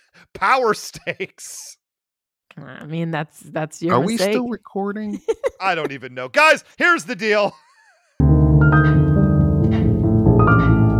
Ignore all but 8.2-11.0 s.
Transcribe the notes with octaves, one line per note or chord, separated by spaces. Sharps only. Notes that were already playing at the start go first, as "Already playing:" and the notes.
Already playing: D2 C3
D#3
D2
F6
D#3 D#6 G6
F2
G3
F2
A2
A#1
A2
A#1
D#6
A1 D6 F6
A2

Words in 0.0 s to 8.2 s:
power stakes. I mean, that's that's your Are we still recording? I don't even know. Guys, here's the deal.